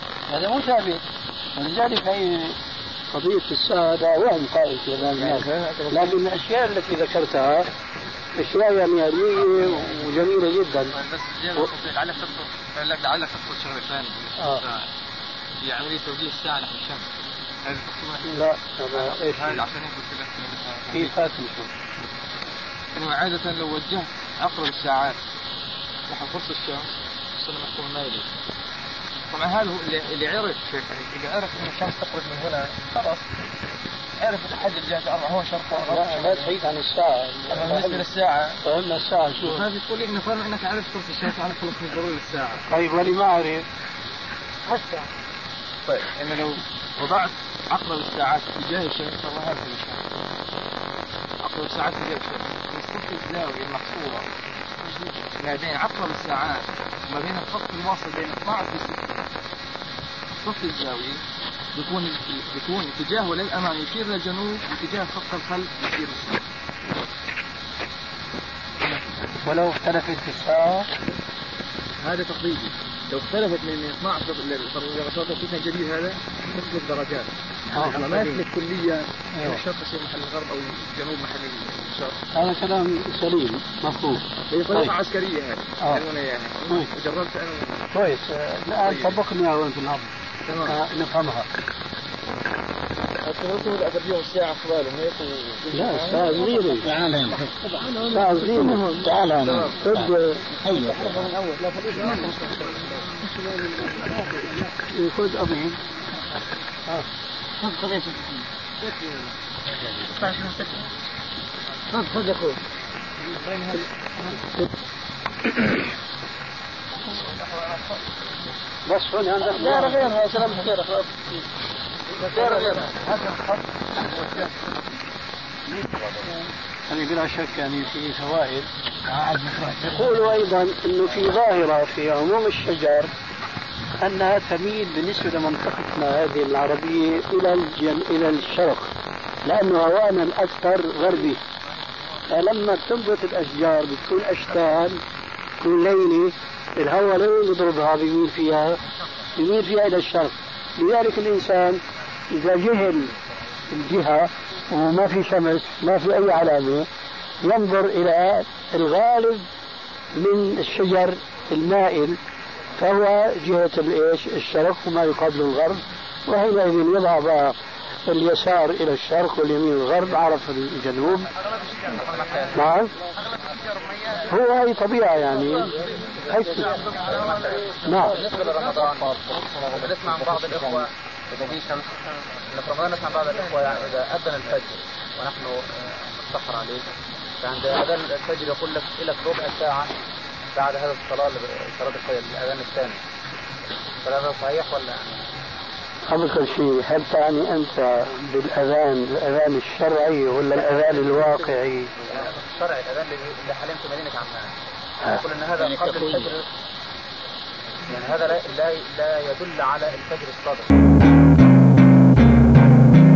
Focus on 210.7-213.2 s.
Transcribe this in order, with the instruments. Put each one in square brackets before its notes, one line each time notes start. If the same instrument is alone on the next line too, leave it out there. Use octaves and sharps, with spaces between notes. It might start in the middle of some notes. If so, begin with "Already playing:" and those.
Already playing: [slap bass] D#2 D#3 G#3 C#4
D#2 D#3 G#3 C#4
C3 F#3 C4
C3 F#3 C4
C#2 C3 D#3 A#3
C#2 C3 D#3 A#3
D#3 F#3 C4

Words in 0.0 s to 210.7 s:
هذا مو ثابت. ولذلك هي قضية الساعة هذا وهم في الناس. لكن الأشياء التي ذكرتها أشياء يعني علمية وجميلة جدا. بس لعلك تقصد لعلك تقصد شغلة ثانية آه. هي عملية توجيه الساعة نحو الشمس. لا هذا إيش؟ هذا عشان هيك قلت لك كيف هات نشوف انه عادة لو وجهت عقرب الساعات نحو قرص الشمس وصلنا محكوم المائلي طبعا هذا هو اللي, اللي عرف إذا عرف ان الشمس تخرج من هنا خلاص. عرف تحدد جهة الأرض هو شرق لا لا تحيط عن الساعة. بالنسبة للساعة فهمنا الساعة شو؟ هذه تقول لي إنه فرق إنك عرفت قرص الشمس على خلص من ضروري الساعة. طيب ولي ما أعرف هسه طيب إنه لو وضعت عقرب الساعات تجاه الشمس والله هذا عقرب الساعات تجاه الشمس الصف الزاوية المحصورة ما بين عقرب الساعات وما بين الخط الواصل بين 12 و 6 الصف الزاوية بيكون بيكون اتجاهه للامام يشير للجنوب واتجاه خط الخلف يشير للشمال ولو اختلفت الساعة هذا تقريبي لو اختلفت من 12 للتوقيت الجديد هذا تختلف درجات. آه. ما يختلف كليا أيوه. الشرق يصير محل الغرب أو الجنوب محل الشرق هذا كلام سليم مفهوم. هي طريقة طيب. عسكرية هذه. آه. قانونية يعني طيب. جربت أنا. كويس آه، الآن طيب. في الأرض. تمام. آه، نفهمها. التوتر الساعة اخبارهم هيك لا الساعة صغيرة. تعال هنا. الساعة صغيرة تعال هنا. خذ هيا خذ خذ خذ يا خذ. خذ يا أخوي. بس هون عندك لا غيرها سلام غيرها خلاص غيرها غيرها يعني بلا شك يعني في فوائد. يقول أيضا أنه في ظاهرة في عموم الشجر أنها تميل بالنسبة لمنطقتنا هذه العربية إلى الجن... إلى الشرق لأنه هوانا الأكثر غربي. فلما تنبت الأشجار بتكون أشتان تكون ليلة الهواء لا يضربها بيميل فيها يميل فيها إلى الشرق. لذلك الإنسان إذا جهل الجهة وما في شمس ما في أي علامة. ينظر إلى الغالب من الشجر المائل فهو جهة الإيش؟ الشرق وما يقابل الغرب. وحينئذ يضع اليسار إلى الشرق واليمين الغرب عرف الجنوب. نعم. هو هي طبيعة يعني؟ هيك نعم. بنسمع بعض الإخوة. إذا في شمس رمضان نسمع بعض الاخوه يعني إذا أذن الفجر ونحن متاخر عليه فعند اذان الفجر يقول لك لك ربع ساعة بعد هذا الصلاة صلاة الفجر الأذان الثاني فهذا صحيح ولا يعني كل شيء هل تعني أنت بالأذان الأذان الشرعي ولا الأذان الواقعي؟ الشرعي الأذان اللي اللي حاليا في مدينة عمان آه. يقول إن هذا قبل الفجر يعني هذا لا لا, لا يدل على الفجر الصادق.